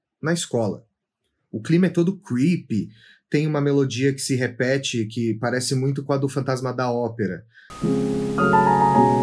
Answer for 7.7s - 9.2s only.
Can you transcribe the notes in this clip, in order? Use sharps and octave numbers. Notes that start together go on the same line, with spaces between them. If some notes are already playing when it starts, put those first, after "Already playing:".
Already playing: D#6
C#3 F3 G#3 C4
C#3 F#3 A3 D#6 F6
A5 B5
G#5 A#5
G#5 A#5
B2 G#3 C#4 G#5 A#5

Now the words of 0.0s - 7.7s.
na escola. O clima é todo creepy, tem uma melodia que se repete que parece muito com a do Fantasma da Ópera